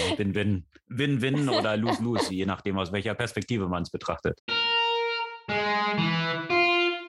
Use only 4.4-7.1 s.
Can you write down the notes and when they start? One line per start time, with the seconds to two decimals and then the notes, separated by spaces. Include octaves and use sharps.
4.49 A#4
5.49 G#3
5.98 E3
6.50 F4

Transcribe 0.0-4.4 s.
Win-win. Win-win oder lose-lose, je nachdem, aus welcher Perspektive man es betrachtet.